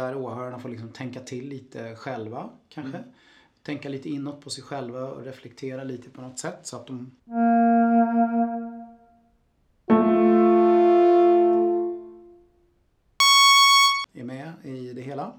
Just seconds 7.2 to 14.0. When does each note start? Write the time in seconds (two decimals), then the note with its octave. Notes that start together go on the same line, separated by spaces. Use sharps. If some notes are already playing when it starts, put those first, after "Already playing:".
7.30 A#3
9.90 A3 F4
13.20 C#6